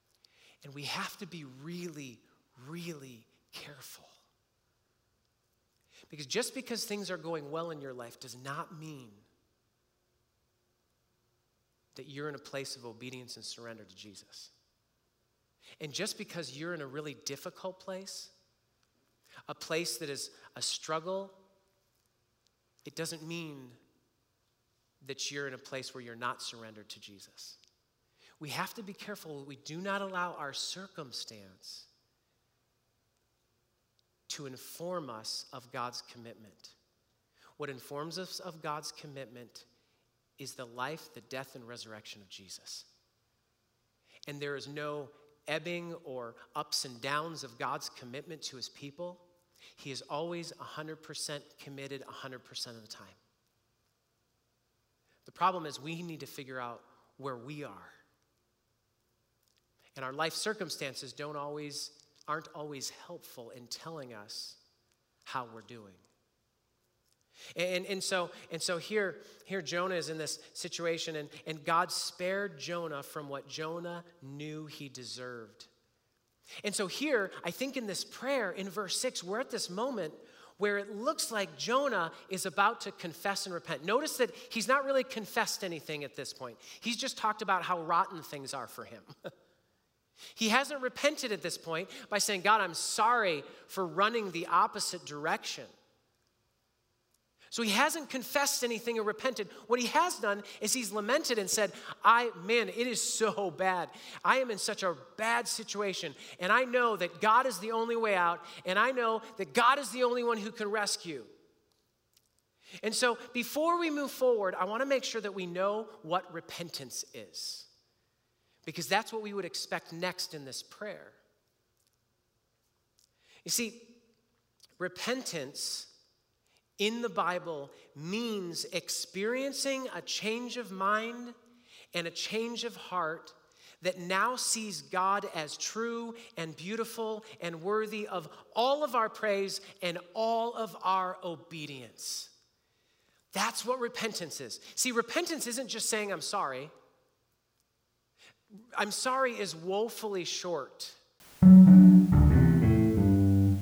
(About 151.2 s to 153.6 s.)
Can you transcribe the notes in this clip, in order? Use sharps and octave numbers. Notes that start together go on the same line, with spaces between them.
F#3
F3 F#3 D4
D1 C#2 D3
E2 C3
A2
G2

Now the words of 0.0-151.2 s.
And we have to be really, really careful. Because just because things are going well in your life does not mean that you're in a place of obedience and surrender to Jesus. And just because you're in a really difficult place, a place that is a struggle, it doesn't mean that you're in a place where you're not surrendered to Jesus. We have to be careful. We do not allow our circumstance to inform us of God's commitment. What informs us of God's commitment is the life, the death, and resurrection of Jesus. And there is no ebbing or ups and downs of God's commitment to his people. He is always 100% committed 100% of the time. The problem is we need to figure out where we are. And our life circumstances don't always aren't always helpful in telling us how we're doing. And, and, so, and so here, here Jonah is in this situation, and, and God spared Jonah from what Jonah knew he deserved. And so here, I think in this prayer in verse 6, we're at this moment where it looks like Jonah is about to confess and repent. Notice that he's not really confessed anything at this point, he's just talked about how rotten things are for him. he hasn't repented at this point by saying, God, I'm sorry for running the opposite direction. So he hasn't confessed anything or repented. What he has done is he's lamented and said, I, man, it is so bad. I am in such a bad situation. And I know that God is the only way out. And I know that God is the only one who can rescue. And so before we move forward, I want to make sure that we know what repentance is. Because that's what we would expect next in this prayer. You see, repentance in the Bible means experiencing a change of mind and a change of heart that now sees God as true and beautiful and worthy of all of our praise and all of our obedience. That's what repentance is. See, repentance isn't just saying, I'm sorry. I'm sorry is woefully short